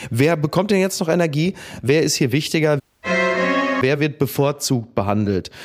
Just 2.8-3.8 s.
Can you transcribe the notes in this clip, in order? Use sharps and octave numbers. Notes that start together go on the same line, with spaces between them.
F#3 F4 C5 E5
C4 C#4 C#5 D#5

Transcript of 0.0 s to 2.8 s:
Wer bekommt denn jetzt noch Energie? Wer ist hier wichtiger?